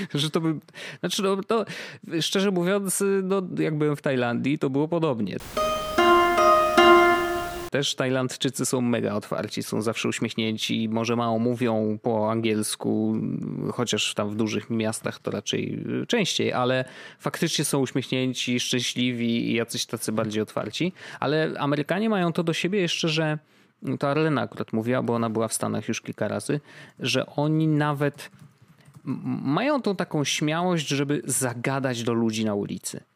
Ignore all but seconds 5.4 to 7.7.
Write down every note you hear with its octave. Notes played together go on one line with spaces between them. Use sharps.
D#5
F4
D#5
F4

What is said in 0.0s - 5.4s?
że to by... Znaczy, no, to szczerze mówiąc, no, jak byłem w Tajlandii, to było podobnie.